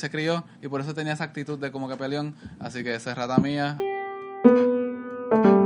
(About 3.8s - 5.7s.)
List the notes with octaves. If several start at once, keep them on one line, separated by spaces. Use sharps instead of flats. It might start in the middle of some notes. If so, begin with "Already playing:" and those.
Already playing: G4
B3
A3
G3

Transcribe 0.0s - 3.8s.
se crió. Y por eso tenía esa actitud de como que peleón. Así que esa es rata mía.